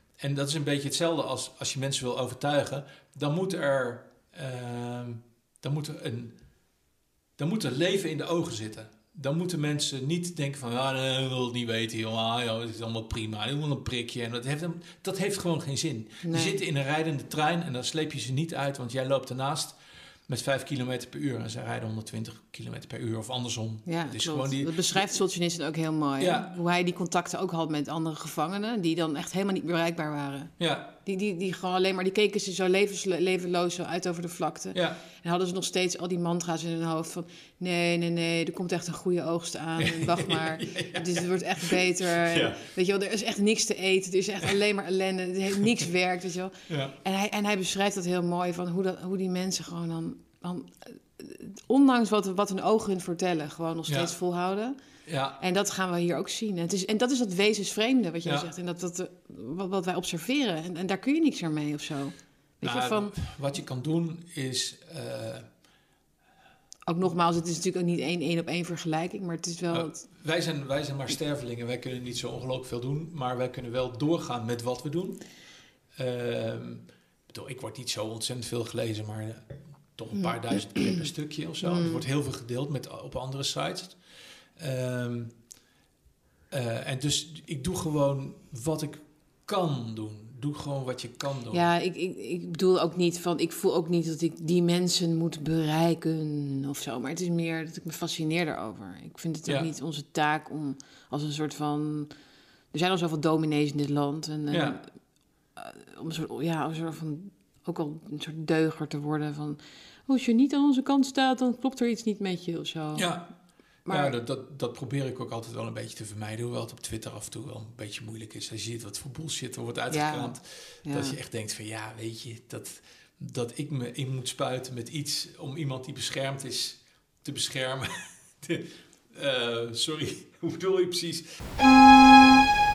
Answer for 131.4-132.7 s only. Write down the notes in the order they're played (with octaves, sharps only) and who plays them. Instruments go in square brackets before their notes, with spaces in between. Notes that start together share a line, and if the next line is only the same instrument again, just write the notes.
[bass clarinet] C4 [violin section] G#5